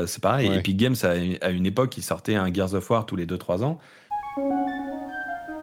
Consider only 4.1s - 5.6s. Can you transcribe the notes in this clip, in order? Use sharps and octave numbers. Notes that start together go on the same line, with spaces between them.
G#5
C#6
C#4
F#5
A6
C#4
D#4
G6
F5
D#4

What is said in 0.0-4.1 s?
C'est pareil. Epic Games, à, une époque, ils sortaient un Gears of War tous les 2-3 ans.